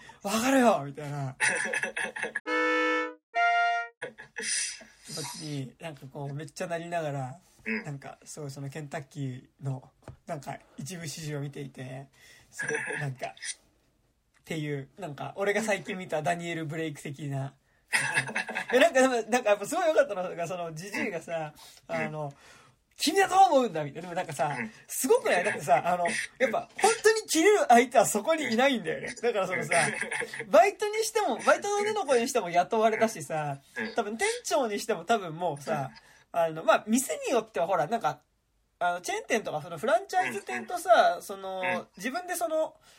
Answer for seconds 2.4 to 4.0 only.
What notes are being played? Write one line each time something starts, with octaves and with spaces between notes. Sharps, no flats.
D#4 A4 B4
A#4 F5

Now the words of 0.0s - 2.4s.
わかるよみたいな。